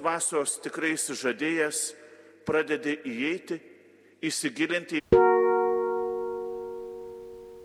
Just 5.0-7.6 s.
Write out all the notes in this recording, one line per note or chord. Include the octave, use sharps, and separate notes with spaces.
F#4 A#4